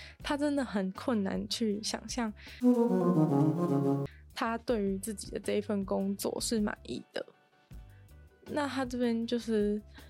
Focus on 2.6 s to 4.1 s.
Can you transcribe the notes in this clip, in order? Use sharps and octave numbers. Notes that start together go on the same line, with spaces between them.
B3
A#3
F#3
F3
D#3
C#3
D#3
F3
C#3
C#3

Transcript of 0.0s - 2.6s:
他真的很困难去想象